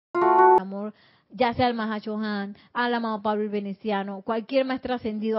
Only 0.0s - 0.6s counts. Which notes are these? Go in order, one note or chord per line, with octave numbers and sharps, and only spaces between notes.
F4
A3 F#4
F#4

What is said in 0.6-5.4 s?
amor, ya sea el Mahachohan, al amado Pablo el Veneciano, cualquier maestro ascendido,